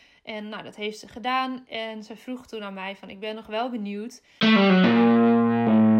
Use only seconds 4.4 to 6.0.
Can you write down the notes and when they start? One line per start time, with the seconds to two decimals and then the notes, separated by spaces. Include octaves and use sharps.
4.42 A3
4.56 G3
4.70 F#3
4.84 A#2
5.67 A2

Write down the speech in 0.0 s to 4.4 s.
En nou, dat heeft ze gedaan. En ze vroeg toen aan mij van, ik ben nog wel benieuwd